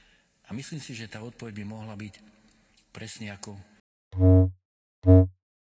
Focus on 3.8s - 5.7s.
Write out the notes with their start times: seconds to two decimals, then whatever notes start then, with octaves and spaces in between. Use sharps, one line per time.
4.15 F#2
5.06 F#2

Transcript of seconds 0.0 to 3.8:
A myslím si, že tá odpoveď by mohla byť presne ako,